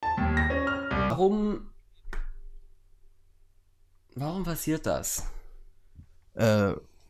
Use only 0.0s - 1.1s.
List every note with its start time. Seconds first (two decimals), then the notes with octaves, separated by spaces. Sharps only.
0.03 A5
0.17 D#2
0.37 A#6
0.50 C#4
0.67 F6
0.91 C2